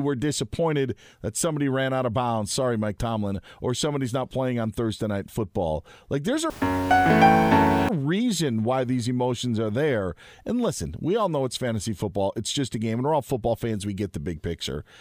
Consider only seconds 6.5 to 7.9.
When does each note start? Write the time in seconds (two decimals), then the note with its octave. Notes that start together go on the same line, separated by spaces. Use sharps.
6.62 F#2
6.91 F#5
7.06 E3 A3
7.21 G5
7.51 F#2 A5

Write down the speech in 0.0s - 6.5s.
we're disappointed that somebody ran out of bounds. Sorry, Mike Tomlin, or somebody's not playing on Thursday night football. Like there's a